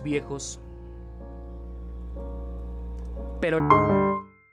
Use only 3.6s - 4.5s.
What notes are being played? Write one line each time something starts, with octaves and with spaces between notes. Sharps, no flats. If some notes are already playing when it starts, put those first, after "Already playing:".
Already playing: D2
G#2 C6
G3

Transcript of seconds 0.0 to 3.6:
viejos, pero